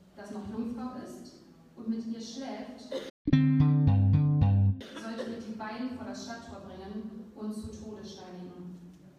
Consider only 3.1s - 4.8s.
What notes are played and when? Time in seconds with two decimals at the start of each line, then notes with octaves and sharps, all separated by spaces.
3.27 D4
3.32 D3 C4
3.60 D3
3.87 G2
4.13 D3
4.41 G2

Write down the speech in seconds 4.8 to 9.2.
sollt ihr die beiden vor das Stadttor bringen und zu Tode steinigen.